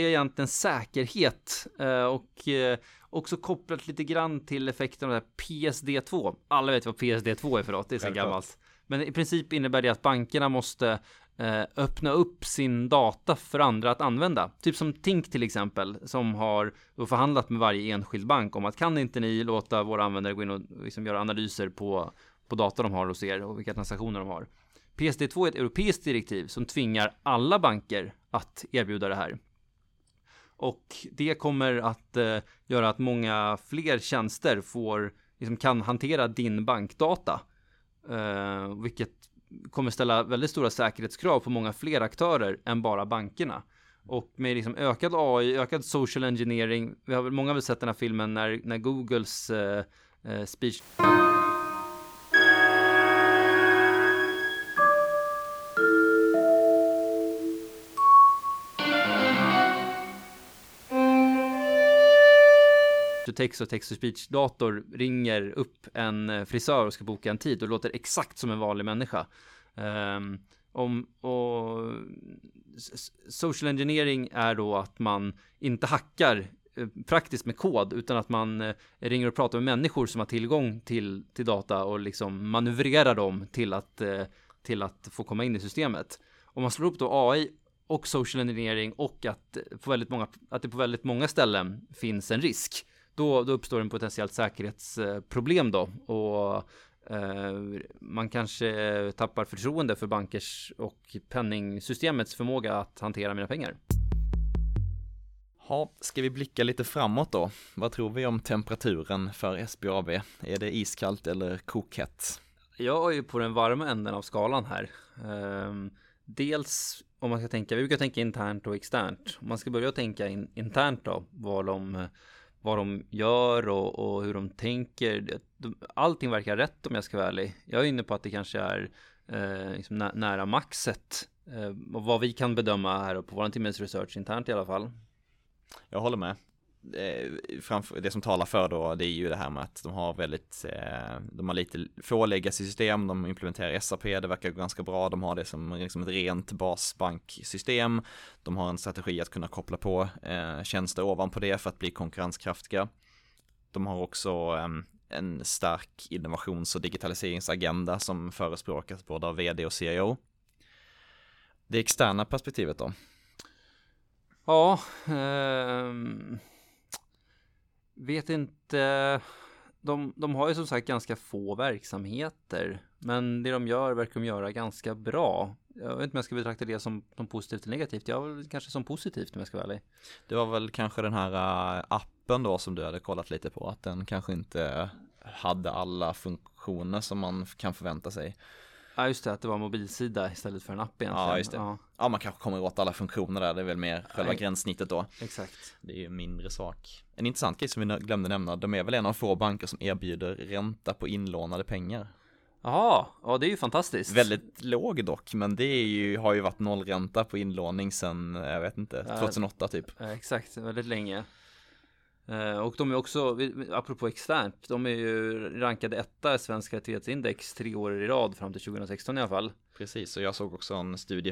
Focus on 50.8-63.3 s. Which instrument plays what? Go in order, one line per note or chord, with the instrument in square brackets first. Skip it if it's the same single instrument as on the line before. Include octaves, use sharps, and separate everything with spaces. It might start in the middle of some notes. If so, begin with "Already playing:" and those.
[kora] D#4 F4
[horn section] A2 D#4 F#4 [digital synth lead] G#6
[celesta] D5 D6 G#6
[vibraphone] E4 A4 [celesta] F6
[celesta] E5
[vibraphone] C#6
[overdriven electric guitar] D4
F5
G#2
C4
C2
F#4
[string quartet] C4
D5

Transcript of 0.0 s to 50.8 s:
är egentligen säkerhet och också kopplat lite grann till effekten av det här PSD2. Alla vet vad PSD2 är för något, det är så gammalt. Men i princip innebär det att bankerna måste eh, öppna upp sin data för andra att använda. Typ som Tink till exempel, som har förhandlat med varje enskild bank om att kan inte ni låta våra användare gå in och liksom göra analyser på, på data de har hos er och vilka transaktioner de har. PSD2 är ett europeiskt direktiv som tvingar alla banker att erbjuda det här. Och det kommer att eh, göra att många fler tjänster får, liksom kan hantera din bankdata Eh, vilket kommer ställa väldigt stora säkerhetskrav på många fler aktörer än bara bankerna. Och med liksom ökad AI, ökad social engineering, vi har väl, många har väl sett den här filmen när, när Googles eh, eh speech